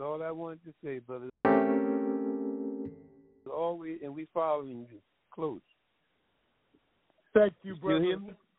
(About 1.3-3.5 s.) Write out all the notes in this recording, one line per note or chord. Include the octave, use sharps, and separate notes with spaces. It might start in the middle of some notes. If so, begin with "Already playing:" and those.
A3 C4 C#4 G4 A4 A#4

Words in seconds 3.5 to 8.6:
Always, and we following you close. Thank you, Still brother. hear?